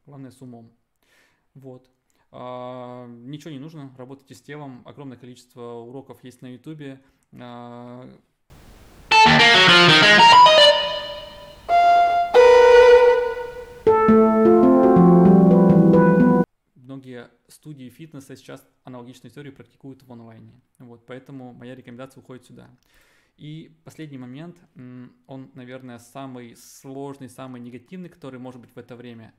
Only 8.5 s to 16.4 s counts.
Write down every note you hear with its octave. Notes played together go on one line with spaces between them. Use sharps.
A4
D#2
A#3
F#3
F3
D#3
G#3
A#4
B5
D#5
D5
F5
A#4 B4
A4
A3
F4
C4
F#4
F3
G3
B4
E3
B4
B3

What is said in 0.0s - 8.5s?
Главное с умом. Вот. А, ничего не нужно, работайте с телом, огромное количество уроков есть на ютубе. А,